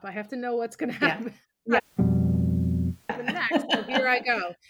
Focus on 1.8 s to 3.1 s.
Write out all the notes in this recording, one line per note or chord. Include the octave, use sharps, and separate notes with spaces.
F2 B2 G3 B3